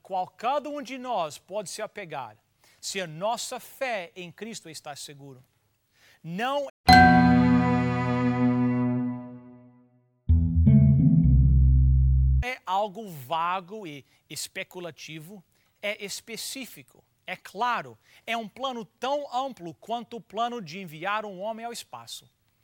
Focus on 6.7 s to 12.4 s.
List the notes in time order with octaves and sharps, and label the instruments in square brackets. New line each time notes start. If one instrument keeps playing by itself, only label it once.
[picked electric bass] F2 [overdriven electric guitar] B2 [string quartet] B3 [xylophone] F#5 G6
[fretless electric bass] E2
C#3 G#3 A3
D3 E3 B3 C4
C2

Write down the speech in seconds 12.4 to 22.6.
é algo vago e especulativo, é específico, é claro, é um plano tão amplo quanto o plano de enviar um homem ao espaço.